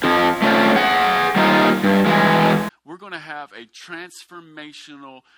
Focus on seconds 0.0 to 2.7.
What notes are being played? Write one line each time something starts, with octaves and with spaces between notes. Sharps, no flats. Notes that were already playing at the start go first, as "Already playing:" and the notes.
F2 F3
A3 C#4 F4 A#4 C5 D5
G#4 F#5
G3 A#3 D#4 F4 A#4 C5
G2
E3 G#3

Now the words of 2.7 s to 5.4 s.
we're going to have a transformational